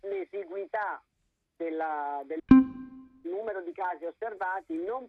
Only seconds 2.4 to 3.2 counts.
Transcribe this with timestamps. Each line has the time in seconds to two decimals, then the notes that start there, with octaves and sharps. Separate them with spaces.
2.51 C4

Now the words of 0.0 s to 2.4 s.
l'esiguità della, del